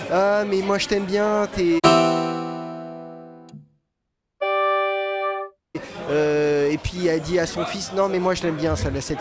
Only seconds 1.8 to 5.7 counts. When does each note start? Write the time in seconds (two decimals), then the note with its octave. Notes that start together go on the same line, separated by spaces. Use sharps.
1.84 E3 B3 C4 G4 E5
4.42 G4 D5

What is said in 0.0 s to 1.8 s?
Ah mais moi je t'aime bien,